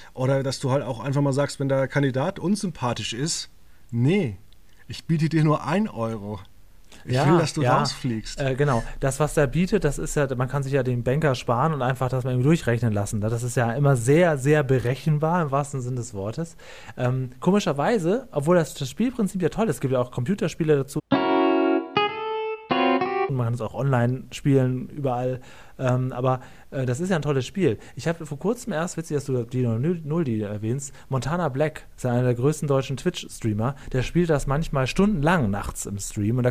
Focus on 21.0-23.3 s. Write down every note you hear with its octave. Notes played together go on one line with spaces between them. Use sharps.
C#4 E4 F#4 A#4
G#4
A4
C4 F4 F#4 B4 C#5
F#4 G4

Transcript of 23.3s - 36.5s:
und man kann es auch online spielen, überall. Ähm, aber äh, das ist ja ein tolles Spiel. Ich habe vor kurzem erst, witzig, dass du die Null die erwähnst, Montana Black ist einer der größten deutschen Twitch-Streamer, der spielt das manchmal stundenlang nachts im Stream und da